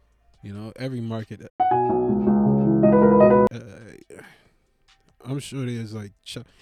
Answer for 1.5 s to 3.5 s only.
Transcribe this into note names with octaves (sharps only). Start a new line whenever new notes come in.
F#5
B2 G#5
B1
C#2
C#2
C#3
E3
C#2 D#5
B4
C#2 A#4
B4
B2 D#5
B4